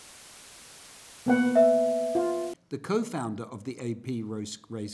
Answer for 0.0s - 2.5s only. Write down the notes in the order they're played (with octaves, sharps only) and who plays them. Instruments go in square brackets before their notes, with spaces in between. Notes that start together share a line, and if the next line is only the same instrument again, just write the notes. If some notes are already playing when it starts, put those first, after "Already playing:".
[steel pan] A#3 B3 F#5
[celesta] B4 E5
[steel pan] F4